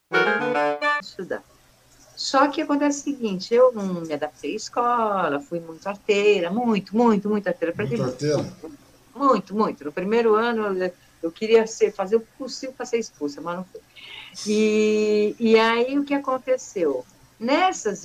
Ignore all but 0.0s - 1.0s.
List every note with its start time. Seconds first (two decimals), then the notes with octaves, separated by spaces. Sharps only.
0.12 E3 F#3 F#4 A4 A#4
0.24 G#3 A3 G#4 A#4 C5
0.39 D3 A#3 B3
0.54 D3
0.82 D4 D5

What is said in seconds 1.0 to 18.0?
de estudar. Só que acontece o seguinte, eu não me adaptei à escola, fui muito arteira, muito, muito, muito arteira. Muito arteira? Muito, muito. No primeiro ano eu queria ser, fazer o possível para ser expulsa, mas não foi. E, e aí o que aconteceu? Nessas,